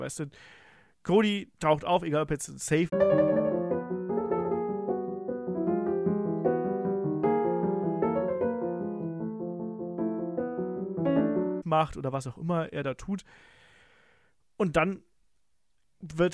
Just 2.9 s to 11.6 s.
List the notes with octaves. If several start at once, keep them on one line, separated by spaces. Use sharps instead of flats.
G3 C#5
D5
D#3 C#5
D5
C#5
A3 D5
C#5
F3
B3 B4
F#3
A#3 G#4
A4
G#4
F3 A4
G#4
A4
A#3 G#4
G3
B3 F#4
G3
B3
F#3
E4
G#3 F4
F3 G4
G#3
E3
B3 F#4
G3
G3
D#3
A#3 G#4
F3
G3
E3
A#3 A4
C#5
F#3
C5
A#3 B4
F3
G#3
E3
A3
F3
A3
F3
A3 E4
F3
B3
F#3
G3
E3
C#4
A3 D4
F#3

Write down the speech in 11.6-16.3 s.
macht oder was auch immer er da tut. Und dann wird